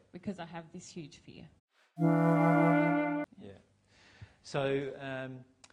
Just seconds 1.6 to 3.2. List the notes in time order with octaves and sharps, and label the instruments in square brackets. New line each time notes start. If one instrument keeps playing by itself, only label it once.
[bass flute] E3 [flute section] D4 F5